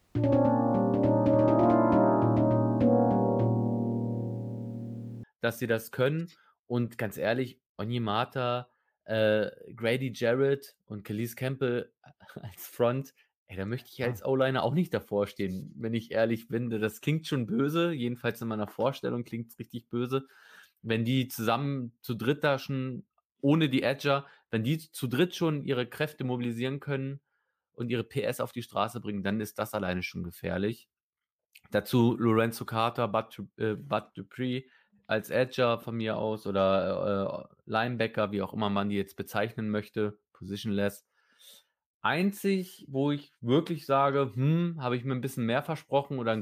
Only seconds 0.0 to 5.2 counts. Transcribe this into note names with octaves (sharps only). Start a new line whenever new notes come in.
A#2 D4
C#4
C4 D4
A#3
G3
D4
A#2 C#4 D#4
C#4 D#4
A#2
D#4
D4 E4
A#3 F4
D4 E4
G3 C#4 D#4
A#2
C#4 D#4
A#2
A#3 B3 C#4
G3
A#2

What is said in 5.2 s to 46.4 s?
dass sie das können. Und ganz ehrlich, Onyemata, äh, Grady Jarrett und Khalees Campbell als Front, Ey, da möchte ich als O-Liner auch nicht davor stehen, wenn ich ehrlich bin. Das klingt schon böse, jedenfalls in meiner Vorstellung klingt es richtig böse. Wenn die zusammen zu dritt da schon, ohne die Edger, wenn die zu dritt schon ihre Kräfte mobilisieren können und ihre PS auf die Straße bringen, dann ist das alleine schon gefährlich. Dazu Lorenzo Carter, Bud, äh, Bud Dupree als Edger von mir aus oder äh, Linebacker, wie auch immer man die jetzt bezeichnen möchte, positionless Einzig, wo ich wirklich sage, hm, habe ich mir ein bisschen mehr versprochen oder einen